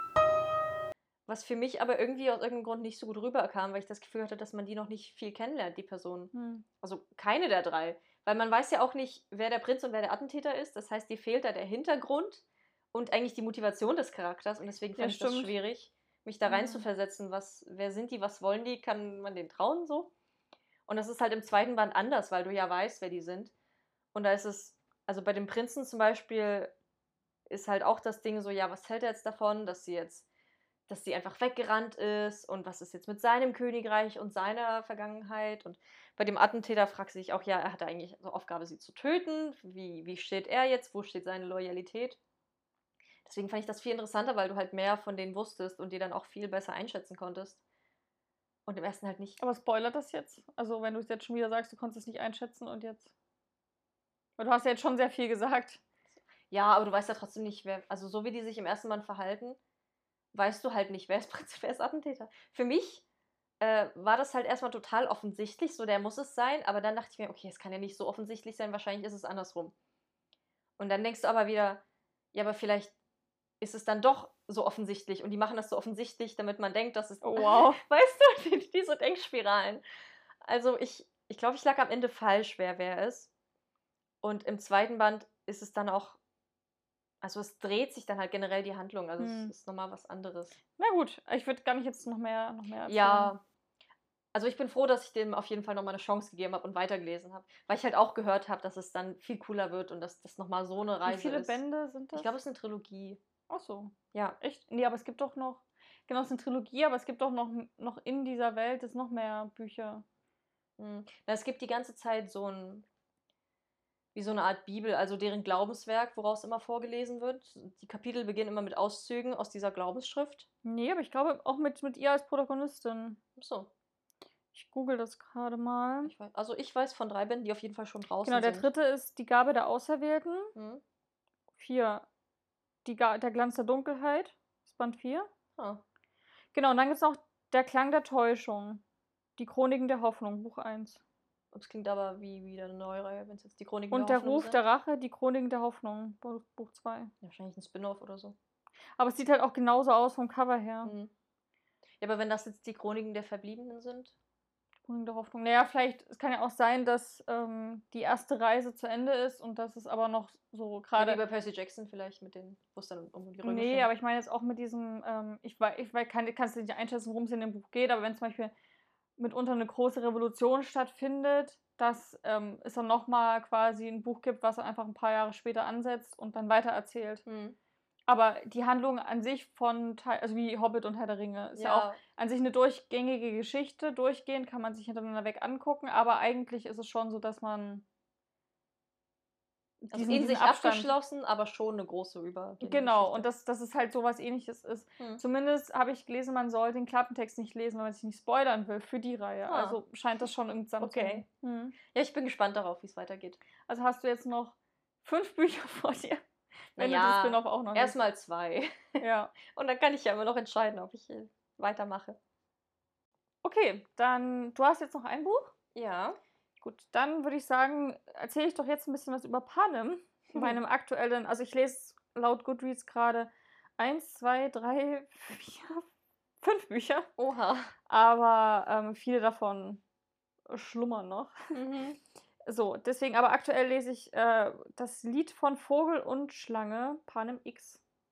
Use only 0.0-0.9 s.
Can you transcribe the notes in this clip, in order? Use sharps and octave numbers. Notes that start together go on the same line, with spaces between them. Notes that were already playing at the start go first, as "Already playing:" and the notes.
Already playing: E6
D#5 D#6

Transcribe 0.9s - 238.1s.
was für mich aber irgendwie aus irgendeinem Grund nicht so gut rüberkam, weil ich das Gefühl hatte, dass man die noch nicht viel kennenlernt, die Personen. Hm. Also keine der drei. Weil man weiß ja auch nicht, wer der Prinz und wer der Attentäter ist. Das heißt, dir fehlt da der Hintergrund und eigentlich die Motivation des Charakters. Und deswegen Ja, fand ich das schwierig, mich da Mhm. reinzuversetzen. Was, wer sind die, was wollen die, kann man denen trauen so? Und das ist halt im zweiten Band anders, weil du ja weißt, wer die sind. Und da ist es, also bei dem Prinzen zum Beispiel ist halt auch das Ding so, ja, was hält er jetzt davon, dass sie jetzt, dass sie einfach weggerannt ist und was ist jetzt mit seinem Königreich und seiner Vergangenheit und bei dem Attentäter fragt sie sich auch, ja, er hatte eigentlich so Aufgabe, sie zu töten. Wie, wie steht er jetzt? Wo steht seine Loyalität? Deswegen fand ich das viel interessanter, weil du halt mehr von denen wusstest und die dann auch viel besser einschätzen konntest. Und im ersten halt nicht. Aber spoilert das jetzt? Also, wenn du es jetzt schon wieder sagst, du konntest es nicht einschätzen und jetzt. Weil du hast ja jetzt schon sehr viel gesagt. Ja, aber du weißt ja trotzdem nicht, wer. Also, so wie die sich im ersten Band verhalten, weißt du halt nicht, wer ist Prinz, wer ist Attentäter. Für mich äh, war das halt erstmal total offensichtlich, so der muss es sein, aber dann dachte ich mir, okay, es kann ja nicht so offensichtlich sein, wahrscheinlich ist es andersrum. Und dann denkst du aber wieder, ja, aber vielleicht ist es dann doch so offensichtlich und die machen das so offensichtlich, damit man denkt, dass es. Oh, wow. Weißt du, die, diese Denkspiralen. Also ich, ich glaube, ich lag am Ende falsch, wer wer ist. Und im zweiten Band ist es dann auch, also es dreht sich dann halt generell die Handlung. Also Hm. es ist nochmal was anderes. Na gut, ich würde gar nicht jetzt noch mehr, noch mehr erzählen. Ja. Also ich bin froh, dass ich dem auf jeden Fall nochmal eine Chance gegeben habe und weitergelesen habe. Weil ich halt auch gehört habe, dass es dann viel cooler wird und dass das nochmal so eine Reise Wie viele ist. Bände sind das? Ich glaube, es ist eine Trilogie. Ach so. Ja. Echt? Nee, aber es gibt doch noch. Genau, es ist eine Trilogie, aber es gibt doch noch, noch in dieser Welt ist noch mehr Bücher. Hm. Na, es gibt die ganze Zeit so ein, wie so eine Art Bibel, also deren Glaubenswerk, woraus immer vorgelesen wird. Die Kapitel beginnen immer mit Auszügen aus dieser Glaubensschrift. Nee, aber ich glaube auch mit, mit ihr als Protagonistin. So, Ich google das gerade mal. ich weiß, also ich weiß von drei Bänden, die auf jeden Fall schon draußen Genau, der sind. dritte ist die Gabe der Auserwählten. Hm. Vier. Die der Glanz der Dunkelheit. Das ist Band 4. Ah. Genau, und dann gibt es noch Der Klang der Täuschung. Die Chroniken der Hoffnung, Buch 1. Es klingt aber wie wieder eine neue Reihe, wenn es jetzt die Chroniken Und der Hoffnung Ruf sind. der Rache, die Chroniken der Hoffnung, Buch Buch 2. Ja, wahrscheinlich ein Spin-off oder so. Aber es sieht halt auch genauso aus vom Cover her. Mhm. Ja, aber wenn das jetzt die Chroniken der Verbliebenen sind. Chroniken der Hoffnung. Naja, vielleicht, es kann ja auch sein, dass ähm, die erste Reise zu Ende ist und dass es aber noch so Gerade wie bei Percy Jackson vielleicht mit den, wo es dann um die Römer Nee, aber ich meine jetzt auch mit diesem, ähm, ich, wei- ich wei- kann es nicht einschätzen, worum es in dem Buch geht, aber wenn zum Beispiel mitunter eine große Revolution stattfindet, dass ähm, es dann nochmal quasi ein Buch gibt, was dann einfach ein paar Jahre später ansetzt und dann weitererzählt. Mhm. Aber die Handlung an sich von, also wie Hobbit und Herr der Ringe, ist ja, auch an sich eine durchgängige Geschichte. Durchgehend kann man sich hintereinander weg angucken, aber eigentlich ist es schon so, dass man also in sich abgeschlossen, aber schon eine große über. Genau, und dass, dass es halt sowas ähnliches ist. Hm. Zumindest habe ich gelesen, man soll den Klappentext nicht lesen, wenn man sich nicht spoilern will für die Reihe. Ah. Also scheint das schon irgendwie Okay. Hm. Ja, ich bin gespannt darauf, wie es weitergeht. Also hast du jetzt noch fünf Bücher vor dir, wenn du Naja, das Spin-off auch noch Erstmal zwei. Ja. Und dann kann ich ja immer noch entscheiden, ob ich äh, weitermache. Okay, dann du hast jetzt noch ein Buch. Ja. Gut, dann würde ich sagen, erzähle ich doch jetzt ein bisschen was über Panem, Hm. meinem aktuellen, also ich lese laut Goodreads gerade eins, zwei, drei, vier, fünf Bücher, Oha. aber ähm, viele davon schlummern noch. Mhm. So, deswegen, aber aktuell lese ich äh, das Lied von Vogel und Schlange, Panem X.